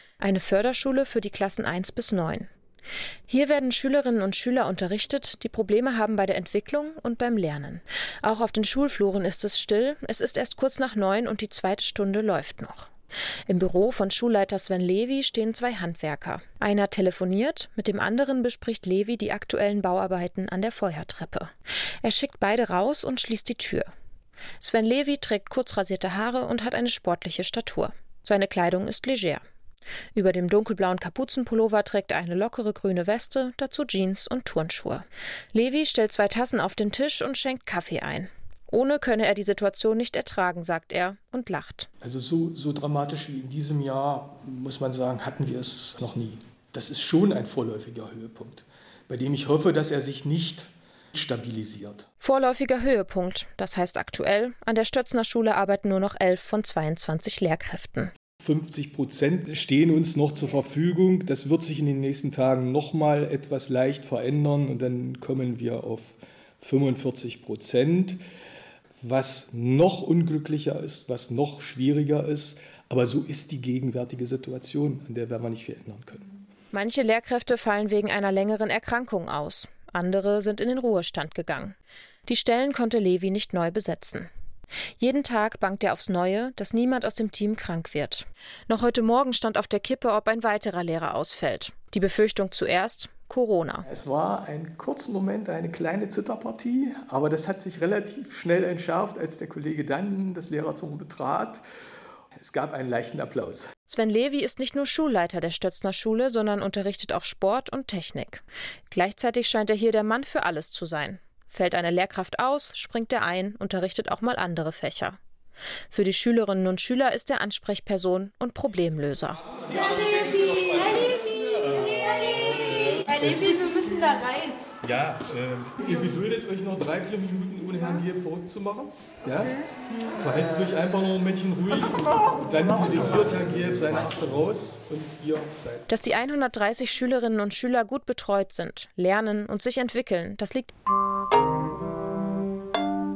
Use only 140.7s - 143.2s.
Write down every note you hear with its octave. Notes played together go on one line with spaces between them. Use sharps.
G3 C6 D6
C2 D#3 C4 G#4 A#4 A#5
E3 G3
D4 F5